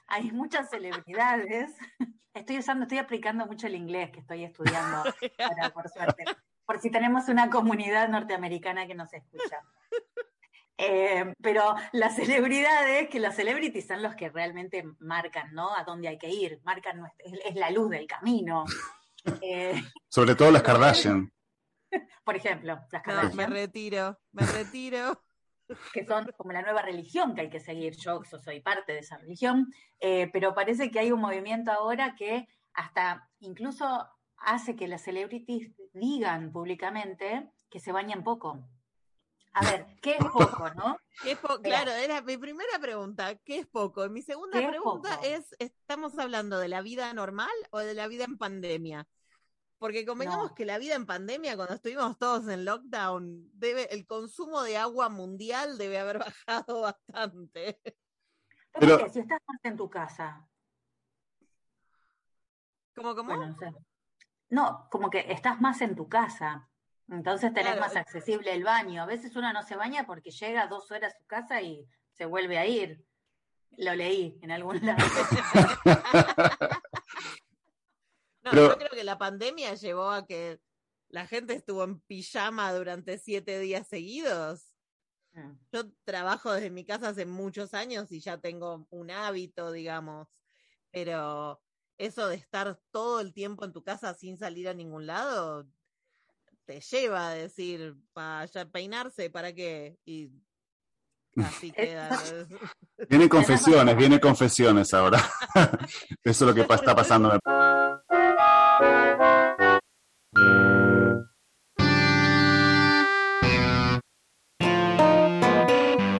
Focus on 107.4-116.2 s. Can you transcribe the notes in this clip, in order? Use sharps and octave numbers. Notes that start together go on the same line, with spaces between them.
C#3 C#4 F4 C#5 F6
F4 F#4 D#5 F5
E5 F5 G#5 D6 D#6
A#2 C#3 B3
C4 E4 F#4 C5
G2 F#4
G2 A#2 F6
G2 C#3 F3 D4 G4
D#1 F2 B2
D2 A2 F3 F4
D#4
G#2 G#3 A#3 B3
C#4 D4 B4
G2